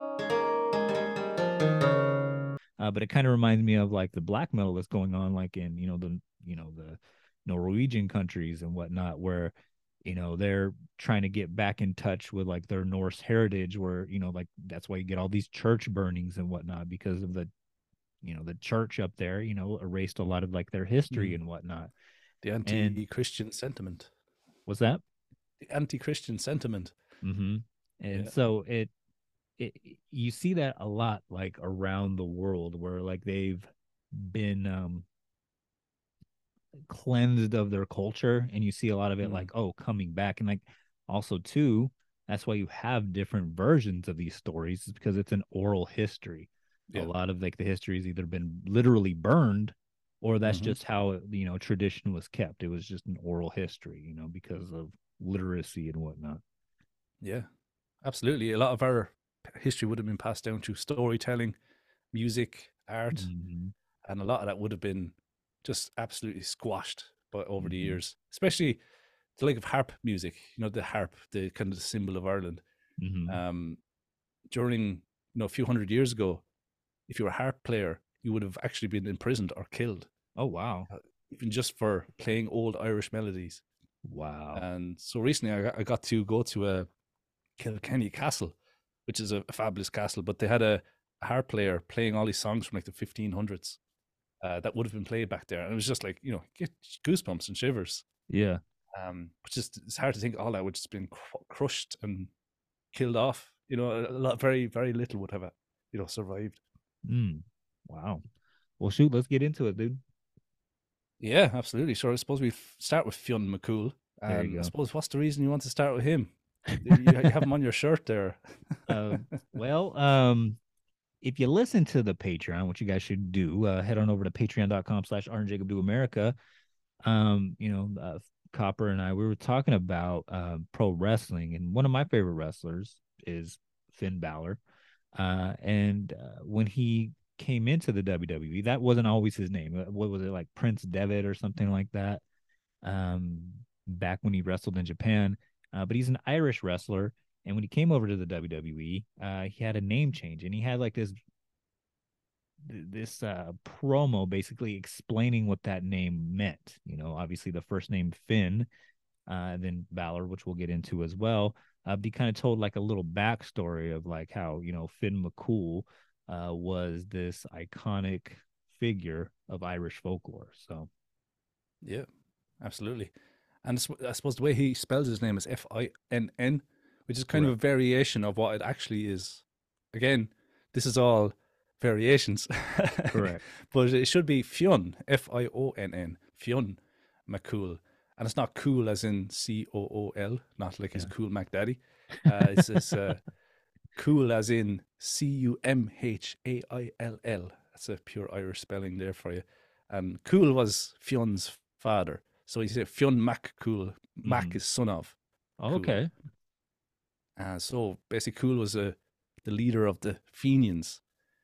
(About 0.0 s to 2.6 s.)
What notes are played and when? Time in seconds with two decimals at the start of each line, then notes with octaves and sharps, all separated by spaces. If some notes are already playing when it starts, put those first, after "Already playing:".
Already playing: C#4 D#4
0.19 G#3
0.30 A#3
0.73 G#3
0.89 G3
0.95 G#3
1.16 G3
1.37 F3
1.60 D#3
1.81 C#3